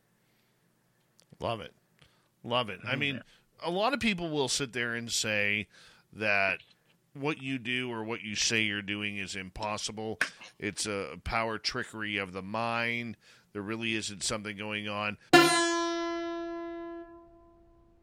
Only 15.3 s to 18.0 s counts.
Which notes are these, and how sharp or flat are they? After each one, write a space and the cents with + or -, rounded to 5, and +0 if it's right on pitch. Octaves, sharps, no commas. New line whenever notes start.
E4 +45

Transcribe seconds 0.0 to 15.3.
Love it. Love it. I mm-hmm. mean, a lot of people will sit there and say that what you do or what you say you're doing is impossible. It's a power trickery of the mind. There really isn't something going on.